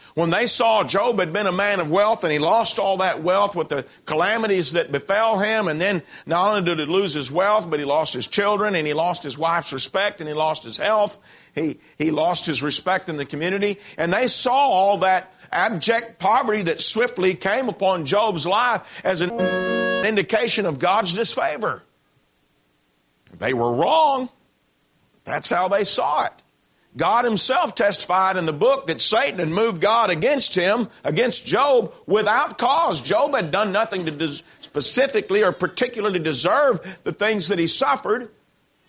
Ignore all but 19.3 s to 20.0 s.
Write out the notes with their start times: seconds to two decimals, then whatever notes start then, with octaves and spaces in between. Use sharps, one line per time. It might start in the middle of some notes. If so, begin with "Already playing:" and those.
Already playing: A#3
19.39 F#3 C#5
19.67 A#3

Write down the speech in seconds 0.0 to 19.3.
When they saw Job had been a man of wealth and he lost all that wealth with the calamities that befell him, and then not only did he lose his wealth, but he lost his children and he lost his wife's respect and he lost his health. He, he lost his respect in the community. And they saw all that abject poverty that swiftly came upon Job's life as an